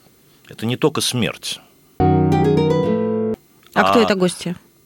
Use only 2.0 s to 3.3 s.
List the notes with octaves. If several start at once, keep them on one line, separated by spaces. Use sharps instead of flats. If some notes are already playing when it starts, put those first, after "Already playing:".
Already playing: F#2 D#3 F#3 F#4
G4
G#4
A#4
B4
A2 F3 A3